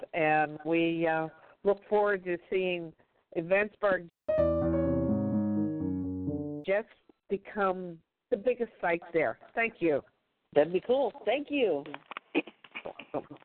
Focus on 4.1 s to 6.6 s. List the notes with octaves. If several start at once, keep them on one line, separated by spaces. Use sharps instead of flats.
D#5
E2 D5
E2
C#5
C3
G#2
G#2
D#3
F#2
F#2
D3